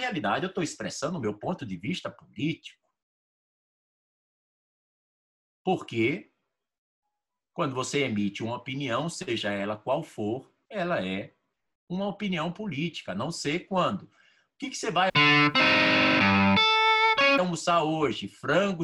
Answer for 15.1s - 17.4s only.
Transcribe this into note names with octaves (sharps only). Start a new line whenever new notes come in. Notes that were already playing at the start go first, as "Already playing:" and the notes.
D3
C4 D#4
G2
A4
C#4 C#5